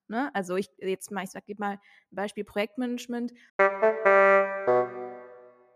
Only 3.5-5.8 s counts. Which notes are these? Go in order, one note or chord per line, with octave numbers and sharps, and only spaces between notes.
G3
A3
G3
B2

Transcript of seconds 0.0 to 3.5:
Ne? Also ich jetzt mal, ich sag gib mal ein Beispiel Projektmanagement.